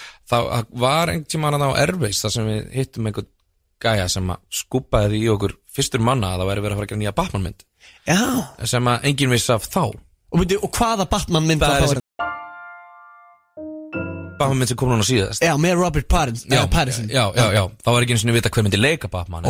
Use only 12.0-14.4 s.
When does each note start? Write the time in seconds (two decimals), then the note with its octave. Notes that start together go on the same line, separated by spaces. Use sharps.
12.19 F5 A5 C6 D6 F6
13.57 D#4
13.93 F#2 E3 E4 C5 F6 E7